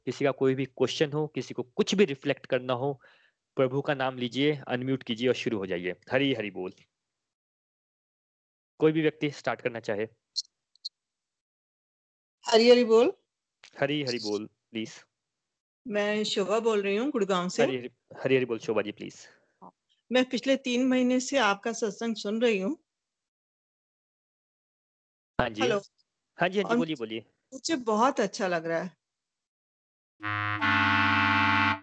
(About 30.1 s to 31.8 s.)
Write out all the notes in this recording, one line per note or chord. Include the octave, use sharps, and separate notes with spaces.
G#2
G2 A3 C#4 D4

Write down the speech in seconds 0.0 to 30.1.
किसी का कोई भी क्वेश्चन हो किसी को कुछ भी रिफ्लेक्ट करना हो प्रभु का नाम लीजिए अनम्यूट कीजिए और शुरू हो जाइए। हरी हरी बोल। कोई भी व्यक्ति स्टार्ट करना चाहे। हरी हरी बोल। हरी हरी बोल प्लीज़ मैं शोभा बोल रही हूँ गुड़गांव से। हरी हरी हरी हरी बोल शोभा जी प्लीज़ मैं पिछले तीन महीने से आपका सत्संग सुन रही हूँ। हाँ जी। हाँ जी हाँ जी बोलिए बोलिए। मुझे बहुत अच्छा लग रहा है।